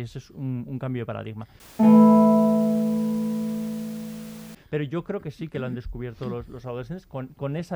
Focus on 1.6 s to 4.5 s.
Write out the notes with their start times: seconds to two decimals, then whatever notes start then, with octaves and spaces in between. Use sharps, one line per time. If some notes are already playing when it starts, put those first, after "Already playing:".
1.79 E3 A3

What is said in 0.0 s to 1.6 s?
Y ese es un, un cambio de paradigma.